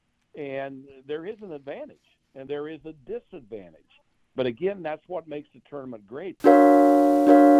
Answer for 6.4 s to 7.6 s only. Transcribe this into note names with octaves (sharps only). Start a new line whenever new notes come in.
D4 F#4 A#4 C#5 F5
D4 F#4 A#4 C#5 F5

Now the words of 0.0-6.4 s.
And there is an advantage and there is a disadvantage. But again, that's what makes the tournament great.